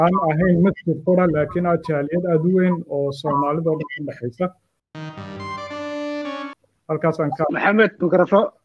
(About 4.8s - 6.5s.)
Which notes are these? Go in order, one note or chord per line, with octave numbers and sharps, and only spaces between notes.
D#3
G2
C6
D5
D4
C#4